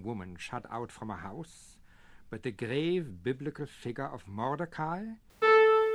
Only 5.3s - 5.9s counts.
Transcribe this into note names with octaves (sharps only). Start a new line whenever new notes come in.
A4